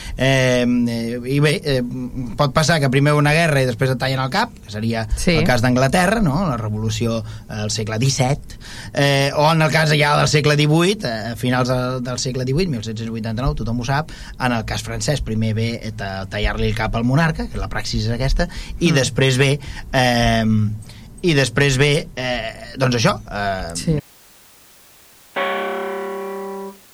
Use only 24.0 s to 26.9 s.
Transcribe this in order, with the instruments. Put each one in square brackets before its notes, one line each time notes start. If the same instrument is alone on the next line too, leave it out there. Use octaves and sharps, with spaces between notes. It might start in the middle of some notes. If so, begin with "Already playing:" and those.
[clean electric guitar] G3 G4 C#5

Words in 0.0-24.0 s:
eh, eh, i bé, eh, pot passar que primer una guerra i després et tallen el cap que seria Sí. el cas d'Anglaterra no? la revolució del segle XVII eh, o en el cas ja del segle XVIII eh, a finals del, del segle XVIII 1789, tothom ho sap en el cas francès primer ve eh, ta- tallar-li el cap al monarca, que la praxis és aquesta i Mm. després ve eh, i després ve eh, doncs això, eh, Sí.